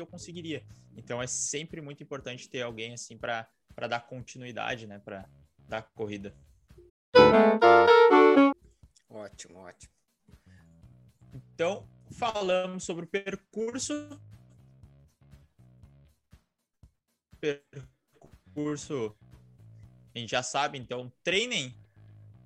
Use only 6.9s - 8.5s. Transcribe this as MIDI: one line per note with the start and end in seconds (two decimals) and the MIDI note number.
7.15 7.27 38
7.15 7.27 44
7.15 7.27 69
7.15 7.27 71
7.31 7.53 56
7.31 7.53 57
7.31 7.53 59
7.61 7.82 42
7.61 7.82 65
7.61 7.82 69
7.61 7.82 70
7.61 7.82 74
7.61 7.82 77
7.87 8.05 69
7.87 8.05 70
8.10 8.35 62
8.10 8.35 66
8.10 8.35 69
8.36 8.48 61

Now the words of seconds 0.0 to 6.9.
eu conseguiria. Então é sempre muito importante ter alguém assim para dar continuidade, né, para dar corrida.